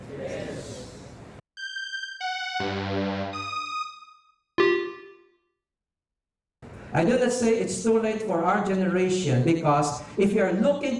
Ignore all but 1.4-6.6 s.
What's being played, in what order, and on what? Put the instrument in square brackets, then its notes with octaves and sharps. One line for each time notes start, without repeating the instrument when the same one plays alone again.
[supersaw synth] G6
F#5
G2
D#6
[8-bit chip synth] F4 G4